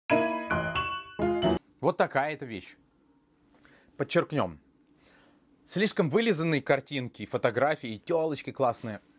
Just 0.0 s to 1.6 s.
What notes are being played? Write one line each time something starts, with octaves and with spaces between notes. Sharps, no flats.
A#3 D#4 E4 B5 G#6 D#7
A1 D#5 C6 F#6 D7
C#6 E7 F#7
G#3 F4
E2 A#2 F#3 E5 F#7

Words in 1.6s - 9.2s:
Вот такая это вещь. Подчеркнем. Слишком вылизанные картинки, фотографии, телочки классные.